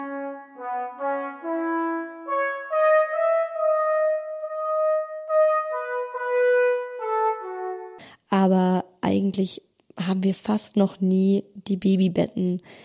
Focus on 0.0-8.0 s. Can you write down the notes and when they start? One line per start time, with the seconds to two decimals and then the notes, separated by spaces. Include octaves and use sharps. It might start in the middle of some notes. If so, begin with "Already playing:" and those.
Already playing: C#4
0.57 B3
0.99 C#4
1.43 E4
2.28 C#5
2.72 D#5
3.14 E5
3.57 D#5
4.43 D#5
5.29 D#5
5.72 B4
6.14 B4
7.00 A4
7.42 F#4